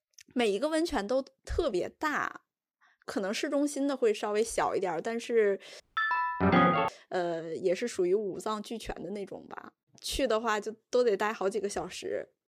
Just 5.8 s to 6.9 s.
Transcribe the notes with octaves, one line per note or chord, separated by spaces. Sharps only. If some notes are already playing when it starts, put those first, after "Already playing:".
E6 A6
B5
F#2 G3
F3 B3 C#4 G5 D#6
A4 C#5 F5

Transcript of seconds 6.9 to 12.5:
呃，也是属于五脏俱全的那种吧。去的话就都得待好几个小时。